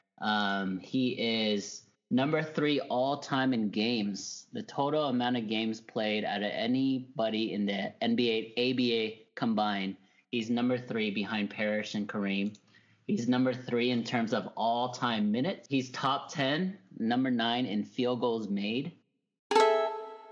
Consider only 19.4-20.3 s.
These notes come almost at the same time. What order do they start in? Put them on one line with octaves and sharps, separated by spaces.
G#4 A4 E5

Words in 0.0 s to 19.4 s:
Um, he is number three all time in games. The total amount of games played out of anybody in the NBA, ABA combined. He's number three behind Parish and Kareem. He's number three in terms of all time minutes. He's top 10, number nine in field goals made